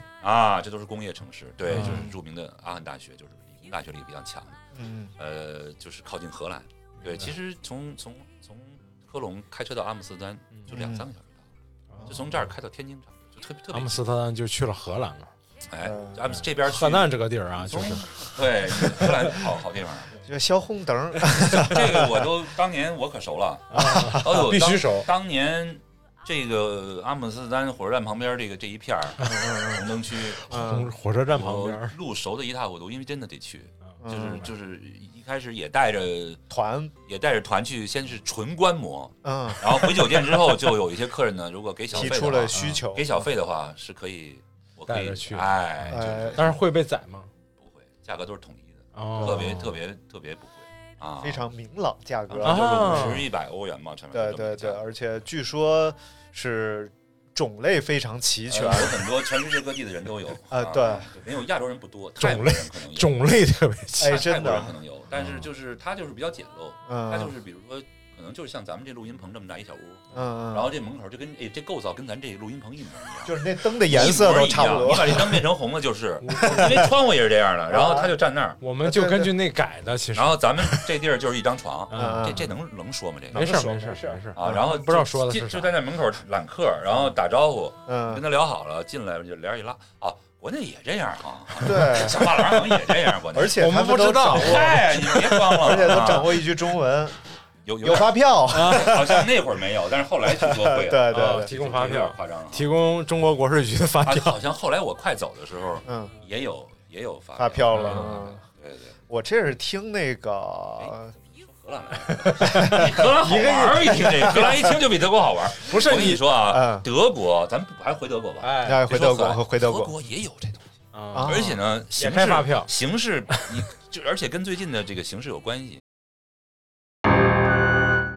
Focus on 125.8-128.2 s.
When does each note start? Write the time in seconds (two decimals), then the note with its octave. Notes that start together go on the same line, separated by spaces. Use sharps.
127.04 D#1 A1
127.48 F#6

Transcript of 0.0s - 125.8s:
啊，这都是工业城市，对，就是著名的阿肯大学，就是理工大学里比较强的。嗯，呃，就是靠近荷兰。对，其实从从从科隆开车到阿姆斯特丹就两三个小时到，就从这儿开到天津场就特别特别。阿姆斯特丹就去了荷兰了。哎，咱们这边河南这个地儿啊，就是对荷兰好好地方，这小红灯，这个我都当年我可熟了，哦，必须熟。当年这个阿姆斯特丹火车站旁边这个这一片儿红灯区，火车站旁边路熟的一塌糊涂，因为真的得去就是就是一开始也带着团，也带着团去，先是纯观摩，嗯，然后回酒店之后，就有一些客人呢，如果给小费提出了需求，给小费的话是可以，我可以去，哎，但是会被宰吗？不会，价格都是统一的，特别特别特别不贵啊，非常明朗价格，就是五十一百欧元嘛，对对对，而且据说是。种类非常齐全，有很多全世界各地的人都有啊，对，没有亚洲人不多，种类可能有，种类特别齐，哎，真的可能有，但是就是它就是比较简陋，它就是比如说。可能就是像咱们这录音棚这么大一小屋，嗯，然后这门口就跟哎这构造跟咱这录音棚一模一样，就是那灯的颜色都差不多。你把这灯变成红的，就是因为窗户也是这样的，然后他就站那儿，我们就根据那改的。其实，然后咱们这地儿就是一张床，这这能能说吗？这没事没事没事啊。然后不知道说的就在那门口揽客，然后打招呼，跟他聊好了，进来就帘一拉，啊，国内也这样啊？对，小画廊也这样，而且我们不知道，嗨，你别装了， 而且都掌握一句中文。有有发票，好像那会儿没有，但是后来听说会。对对，提供发票，夸张了。提供中国国税局的发票。好像后来我快走的时候，嗯，也有也有发发票了。对对，我这是听那个荷兰 来，荷兰好玩一听这个，荷兰一听就比德国好玩。不是，我跟你说啊，德国，咱还回德国吧？哎，回德国，回德国，德国也有这东西啊，而且呢，形式发票，形式你。就而且跟最近的这个形势有关系。